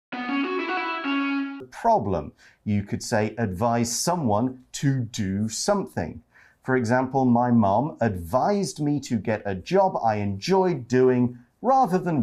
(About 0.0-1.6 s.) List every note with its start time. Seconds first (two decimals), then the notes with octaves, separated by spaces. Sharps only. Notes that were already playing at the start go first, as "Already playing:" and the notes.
0.14 B3
0.29 C#4
0.44 F#4
0.60 E4
0.68 F#4
0.77 E4
1.05 C#4